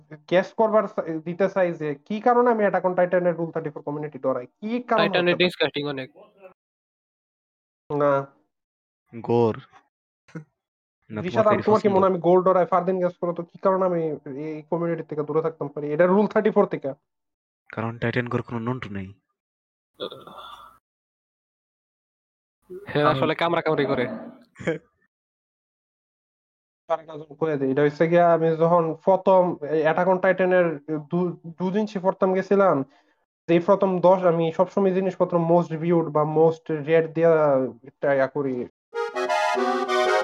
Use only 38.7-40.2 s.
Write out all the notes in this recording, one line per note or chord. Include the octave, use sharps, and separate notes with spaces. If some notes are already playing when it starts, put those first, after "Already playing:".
G#4 A#4
C4 F#4 D#5 E5 G#5
D#5 F5 G#5 A5 B5
B3 C4 F#4 G4
B3 F#4 D#5 F#5 C6 D6
F#4 G#4 A#4 C5 D#5 F#5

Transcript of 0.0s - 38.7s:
গ্যাস করবার দিতে চাই যে কি কারণে আমি অ্যাটাক অন টাইটানের রুল থার্টি ফোর কমিউনিটি ডরাই কি কারণ? ডিসকাস্টিং অনেক। না। গোর। আমি মনে আমি গোল্ড ডরাই ফারদিন গ্যাস করো তো কি কারণে আমি এই কমিউনিটি থেকে দূরে থাকতাম পারি? এটা রুল থার্টি ফোর থেকে। কারণ টাইটান গোর কোনো নন্টু নেই। হ্যাঁ আসলে কামরা কামড়ি করে। এটা হচ্ছে গিয়া আমি যখন প্রথম অ্যাটাক অন টাইটানের দুদিন সে প্রথম গেছিলাম এই প্রথম দশ আমি সবসময় জিনিসপত্র মোস্ট রিভিউড বা মোস্ট রেট দিয়া ইয়া করি